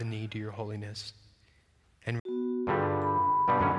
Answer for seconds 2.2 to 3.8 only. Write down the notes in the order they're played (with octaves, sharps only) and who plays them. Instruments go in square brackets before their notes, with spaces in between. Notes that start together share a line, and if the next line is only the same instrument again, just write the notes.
[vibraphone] B3 F#4
[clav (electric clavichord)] G2 D3 G3 [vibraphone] F4 G#4
[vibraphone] B5
[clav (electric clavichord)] G2 B2 G3
F#2 D3 C#4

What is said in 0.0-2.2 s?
the knee to your holiness and